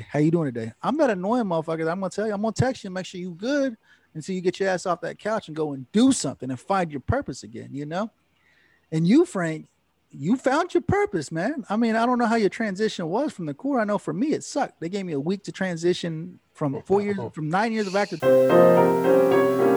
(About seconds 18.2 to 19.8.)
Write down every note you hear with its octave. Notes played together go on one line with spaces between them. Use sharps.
C3 C5
F3 A#3 D#4 C5
C3 A#4
G3 C#4 C5
C3 C#5
G3 A#3 C#4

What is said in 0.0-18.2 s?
How you doing today? I'm not annoying motherfucker. I'm gonna tell you, I'm gonna text you, make sure you good until you get your ass off that couch and go and do something and find your purpose again, you know? And you, Frank, you found your purpose, man. I mean, I don't know how your transition was from the Corps. I know for me, it sucked. They gave me a week to transition from four years, from nine years of active